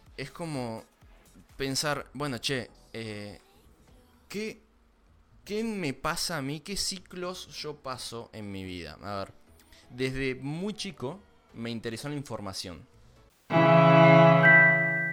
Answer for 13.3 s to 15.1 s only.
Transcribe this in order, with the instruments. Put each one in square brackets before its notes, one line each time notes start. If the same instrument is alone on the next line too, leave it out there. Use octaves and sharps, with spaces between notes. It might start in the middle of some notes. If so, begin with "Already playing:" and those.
[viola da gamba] C#3 E3
[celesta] G6 B6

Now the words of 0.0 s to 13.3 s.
es como pensar, bueno, che, eh, ¿qué, ¿qué me pasa a mí? ¿Qué ciclos yo paso en mi vida? A ver, desde muy chico me interesó la información.